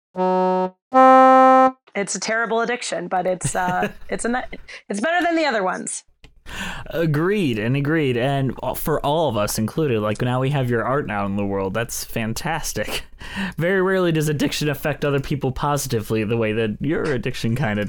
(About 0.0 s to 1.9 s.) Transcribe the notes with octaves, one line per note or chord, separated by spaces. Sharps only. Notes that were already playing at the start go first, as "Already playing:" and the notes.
F#3
C4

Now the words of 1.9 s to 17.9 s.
It's a terrible addiction, but it's uh, it's a it's better than the other ones. Agreed and agreed, and for all of us included. Like now we have your art now in the world. That's fantastic. Very rarely does addiction affect other people positively the way that your addiction kind of